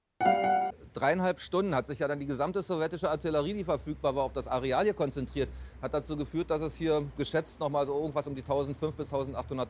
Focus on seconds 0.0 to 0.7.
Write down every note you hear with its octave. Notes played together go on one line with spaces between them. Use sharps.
F#5
G3 F5
F#5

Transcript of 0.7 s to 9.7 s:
dreieinhalb Stunden, hat sich ja dann die gesamte sowjetische Artillerie, die verfügbar war, auf das Areal hier konzentriert, hat dazu geführt, dass es hier geschätzt nochmal so irgendwas um die 1500 bis 1800